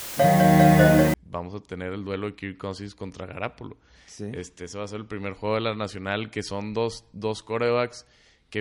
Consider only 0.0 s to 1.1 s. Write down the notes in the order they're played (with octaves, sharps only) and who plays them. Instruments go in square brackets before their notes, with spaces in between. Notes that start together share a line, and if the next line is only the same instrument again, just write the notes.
[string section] D#2 D#3 F#3 [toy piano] C#5 F5
[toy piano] C#5 F5
C#5 F5
C5 D#5
C#5